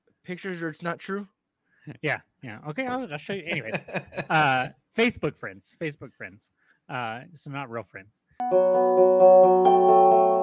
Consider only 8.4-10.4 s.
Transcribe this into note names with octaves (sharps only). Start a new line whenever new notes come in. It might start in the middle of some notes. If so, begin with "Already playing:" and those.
Already playing: B3 F#5
F#3
B3
F#3
F#3
F#3
A3 G5
A3
A3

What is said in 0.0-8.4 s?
pictures or it's not true. Yeah, yeah. Okay, I'll, I'll show you. Anyways, uh, Facebook friends, Facebook friends. Uh, so not real friends,